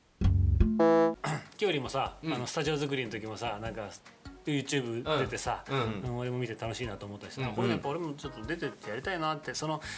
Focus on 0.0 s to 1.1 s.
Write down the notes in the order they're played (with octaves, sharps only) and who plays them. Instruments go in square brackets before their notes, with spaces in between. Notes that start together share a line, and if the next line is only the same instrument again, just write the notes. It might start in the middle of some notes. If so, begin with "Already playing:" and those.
[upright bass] C#2 F#2
A3 F4
[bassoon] E3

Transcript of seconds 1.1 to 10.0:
きよりもさ、あのスタジオ作りの時もさなんか YouTube 出てさ、うん。うん俺も見て楽しいなと思ったしこれやっぱ俺もちょっと出てってやりたいなって。その